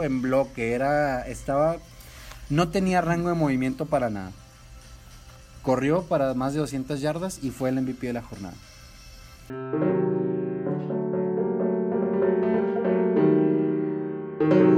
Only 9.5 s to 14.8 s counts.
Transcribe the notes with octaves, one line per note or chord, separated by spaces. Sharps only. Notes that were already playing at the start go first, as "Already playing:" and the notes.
Already playing: C3
D#3
F#3
C3 D#3
D3 F#3
F#3 A3
F#3 A3
G3 A#3
F#3 A3
G3 A#3
F#3
G3
F#3 A3
A3
G3 A#3
A#3
F#3 A3
D#3 G3
D#3
F#3
C3 D#3